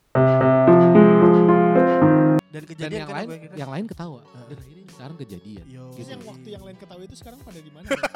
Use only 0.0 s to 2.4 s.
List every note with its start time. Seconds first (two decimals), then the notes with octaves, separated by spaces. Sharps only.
0.15 C3
0.41 C3
0.67 F3
0.95 G#3
1.22 F3
1.48 F4
1.75 C4
2.02 D#3